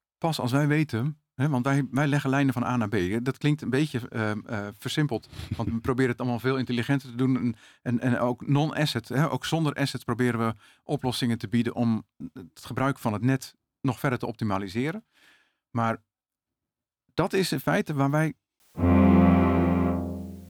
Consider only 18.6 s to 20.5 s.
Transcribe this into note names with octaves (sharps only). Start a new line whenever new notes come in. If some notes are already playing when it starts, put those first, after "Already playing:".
F2 E3 F3 G3